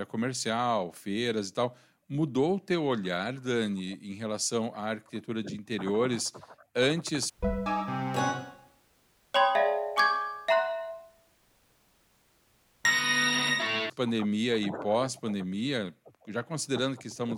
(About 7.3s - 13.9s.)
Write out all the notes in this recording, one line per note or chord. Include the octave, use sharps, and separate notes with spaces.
G3 B4 E5
D#4 G#5 D6 E6
C3
F2 C#4 F#5
C#5 G5 B5 C6 D#6 G#6
G#4 D5 E5 F5 A5
G#5 C#6 D6 G6 G#6
E5 F#5 A#5 C6 F#6
D2 B3 A#6
A3 E4